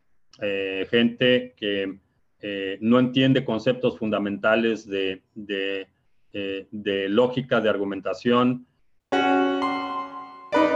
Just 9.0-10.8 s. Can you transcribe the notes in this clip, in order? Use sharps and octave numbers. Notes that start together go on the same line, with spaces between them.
C#4 F#4
C6
D#4 B4 D5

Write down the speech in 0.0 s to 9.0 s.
eh, gente que eh, no entiende conceptos fundamentales de, de, lógica, de argumentación,